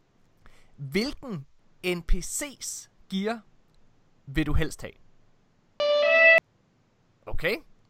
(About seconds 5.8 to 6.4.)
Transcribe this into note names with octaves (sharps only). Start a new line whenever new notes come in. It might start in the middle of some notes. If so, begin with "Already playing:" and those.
Already playing: D5
E5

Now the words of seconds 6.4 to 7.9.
Okay.